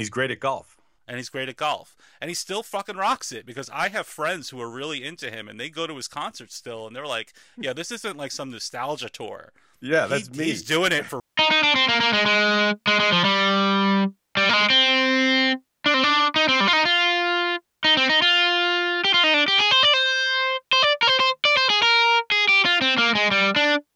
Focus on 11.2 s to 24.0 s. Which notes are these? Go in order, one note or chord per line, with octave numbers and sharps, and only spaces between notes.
D#4
D#4
D4
C4
A#3
A#3
G#3
G#3
G#3
G#3
F3
G3
G3
A#3
G#3
C4
D4
C4
D4
D#4
C4
G3
F4
D#4
F4
D#4
C4
D#4
F4
G4
F4
D#4
D4
G4
G#4
C5
D5
C5
C5
D5
A#4
C5
C5
D5
C5
G#4
A#4
G#4
G4
F4
C4
A#3
G#3
G3
D4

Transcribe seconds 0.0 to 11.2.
he's great at golf. and he's great at golf. And he still fucking rocks it because I have friends who are really into him and they go to his concerts still and they're like, yeah, this isn't like some nostalgia tour. Yeah, that's He- me. He's doing it for